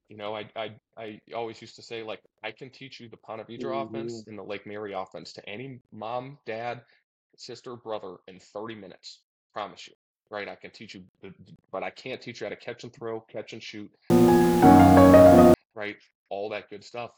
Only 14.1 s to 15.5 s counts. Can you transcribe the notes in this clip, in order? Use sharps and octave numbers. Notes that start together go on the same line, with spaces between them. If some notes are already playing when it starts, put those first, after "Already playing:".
Already playing: A#2 F3 B3
G#5
F#2 D#3 A#3 C#4 F#5
F5
C#5
D#5
F5
F3 B3
D#5